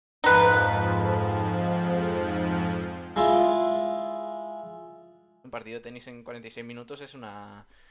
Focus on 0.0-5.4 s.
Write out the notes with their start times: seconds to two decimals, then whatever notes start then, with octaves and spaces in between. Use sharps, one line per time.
0.24 F2 G#2 F3 D#4 B4
3.16 G#3 E4 F4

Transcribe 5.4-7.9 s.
un partido de tenis en 46 minutos es una...